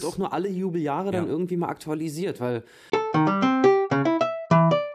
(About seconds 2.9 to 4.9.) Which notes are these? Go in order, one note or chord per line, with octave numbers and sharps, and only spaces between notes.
A4
D#3
G3
C4
G4
C#3
E4
E5
E3
D5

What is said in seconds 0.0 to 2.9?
nix. auch nur alle Jubeljahre dann Ja. irgendwie mal aktualisiert, weil